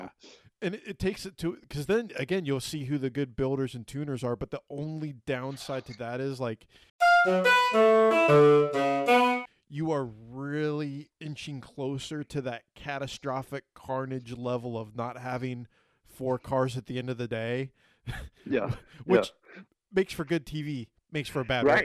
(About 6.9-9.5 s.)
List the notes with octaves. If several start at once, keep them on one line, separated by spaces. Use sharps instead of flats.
F5
F#3
B4
A3
E4
D3
C#3
B3